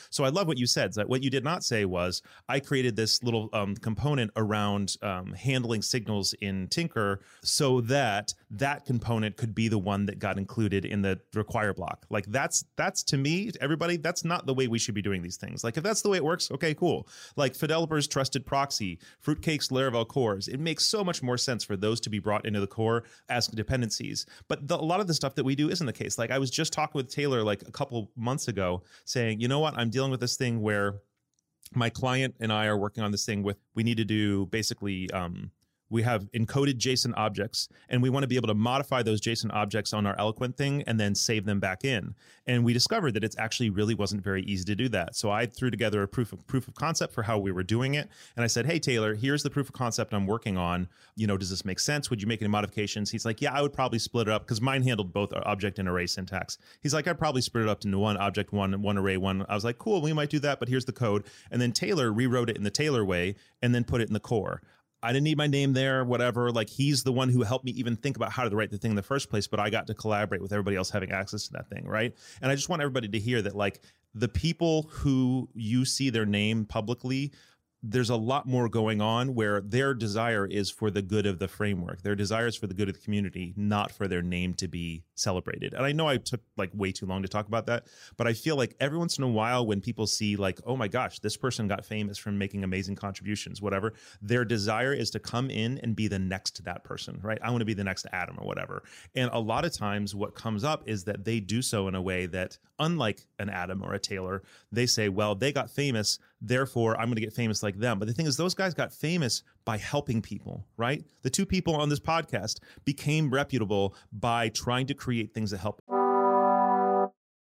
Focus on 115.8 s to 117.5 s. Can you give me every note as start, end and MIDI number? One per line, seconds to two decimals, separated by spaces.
115.90 117.04 55
115.90 117.04 59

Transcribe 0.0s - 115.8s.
So I love what you said. That what you did not say was I created this little um, component around um, handling signals in Tinker so that that component could be the one that got included in the require block. Like that's that's to me, everybody, that's not the way we should be doing these things. Like if that's the way it works, okay, cool. Like Fideloper's trusted proxy, Fruitcake's Laravel CORS, it makes so much more sense for those to be brought into the core as dependencies. But the, a lot of the stuff that we do isn't the case. Like I was just talking with Taylor like a couple months ago, saying, you know what, I'm dealing with this thing where my client and I are working on this thing with we need to do basically um, we have encoded JSON objects, and we want to be able to modify those JSON objects on our Eloquent thing and then save them back in. And we discovered that it actually really wasn't very easy to do that. So I threw together a proof of proof of concept for how we were doing it, and I said, "Hey Taylor, here's the proof of concept I'm working on. You know, does this make sense? Would you make any modifications?" He's like, "Yeah, I would probably split it up because mine handled both uh, object and array syntax." He's like, "I'd probably split it up into one object, one one array, one." I was like, "Cool, we might do that, but here's the code." And then Taylor rewrote it in the Taylor way and then put it in the core. I didn't need my name there, whatever. Like he's the one who helped me even think about how to write the thing in the first place, but I got to collaborate with everybody else having access to that thing, right? And I just want everybody to hear that like the people who you see their name publicly there's a lot more going on where their desire is for the good of the framework. Their desire is for the good of the community, not for their name to be celebrated. And I know I took like way too long to talk about that, but I feel like every once in a while when people see like, oh my gosh, this person got famous from making amazing contributions, whatever, their desire is to come in and be the next to that person, right? I want to be the next Adam or whatever. And a lot of times what comes up is that they do so in a way that unlike an Adam or a Taylor, they say, well, they got famous, therefore I'm going to get famous like them. But the thing is, those guys got famous by helping people, right? The two people on this podcast became reputable by trying to create things that help